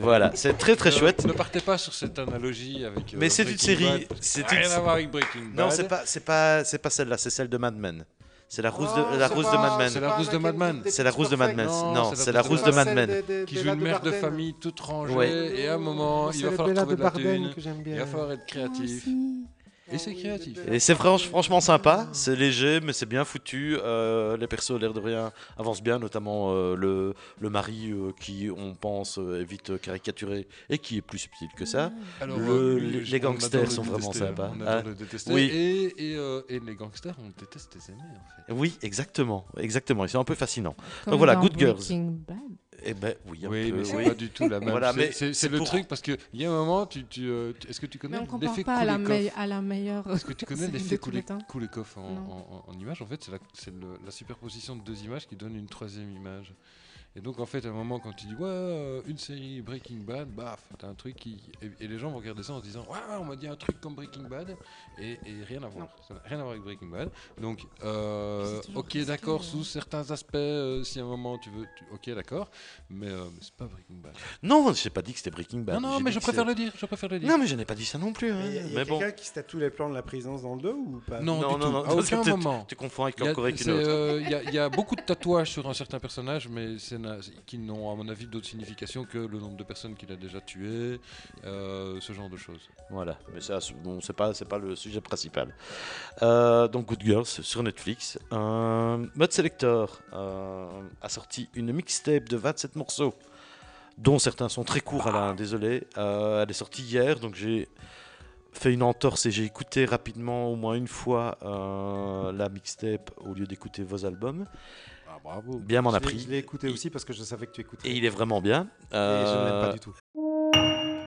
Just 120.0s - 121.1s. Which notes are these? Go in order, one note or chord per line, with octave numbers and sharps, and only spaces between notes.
D#4
F7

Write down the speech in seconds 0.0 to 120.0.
Voilà, c'est très très chouette. Ne partez pas sur cette analogie avec. euh, Mais c'est une Breaking série- Bad, parce que c'est ça une- Rien à voir avec Breaking Bad. Non, c'est pas, c'est pas, c'est pas celle-là, c'est celle de Mad Men. C'est la rousse de, la rousse de Mad Men. c'est la rousse de Mad Men. C'est la rousse de Mad Men. Non, c'est la rousse de Mad Men. Qui joue une mère de famille toute rangée. Et à un moment, il va falloir trouver de la thune. que j'aime Il bien. va falloir être créatif. Et c'est créatif. Et c'est franch- franchement sympa, c'est léger, mais c'est bien foutu. Euh, les persos, l'air de rien, avancent bien, notamment euh, le, le mari euh, qui, on pense, euh, est vite caricaturé et qui est plus subtil que ça. Alors, Le- euh, les- gangsters sont vraiment détester, sympas. On Ah, adore le détester. oui. Et, et, euh, et les gangsters, on déteste les aimer en fait. Oui, exactement, exactement. Ils sont un peu fascinants. Comme voilà, dans Good Girls. Bad. Eh ben oui, un Oui, peu, mais c'est oui. pas du tout la même. Voilà, C'est- mais c'est c'est c'est le pour- truc parce qu'il y a un moment, tu, tu, euh, tu- est-ce que tu connais Mais on compare l'effet pas à la, à la meilleure. Est-ce que tu connais l'effet. Kulikov en, en, en, en image? En fait, c'est la, c'est le- la superposition de deux images qui donne une troisième image. Et donc, en fait, à un moment, quand tu dis ouais, une série Breaking Bad, baf, t'as un truc qui. Et, et les gens vont regarder ça en se disant ouais, on m'a dit un truc comme Breaking Bad, et, et rien à voir. Ça n'a rien à voir avec Breaking Bad. Donc, euh, ok, d'accord, sous certains aspects, euh, si à un moment tu veux. tu- ok, d'accord, mais, euh, mais c'est pas Breaking Bad. Non, j'ai pas dit que c'était Breaking Bad. non, non, mais je préfère le dire, je préfère le dire. Non, mais je n'ai pas dit ça non plus. hein. Mais y a, y a Mais bon. quelqu'un qui se tatoue les plans de la présidence dans le dos ou pas? Non, Non, non, tout. non, à non, aucun moment. Tu confonds avec une autre. il y a- beaucoup de tatouages sur un certain personnage, mais c'est qui n'ont, à mon avis, d'autres significations que le nombre de personnes qu'il a déjà tuées, euh, ce genre de choses. Voilà, mais ça, bon, c'est pas, c'est pas le sujet principal. Euh, donc Good Girls sur Netflix. Un Mode Selector euh, a sorti une mixtape de 27 morceaux, dont certains sont très courts, Alain, désolé. Euh, elle est sortie hier, donc j'ai fait une entorse et j'ai écouté rapidement au moins une fois euh, la mixtape au lieu d'écouter vos albums. Ah, bravo. Bien m'en a pris. Je l'ai écouté aussi parce que je savais que tu écoutais. Et il est vraiment bien. Et je ne l'aime Euh, pas du tout.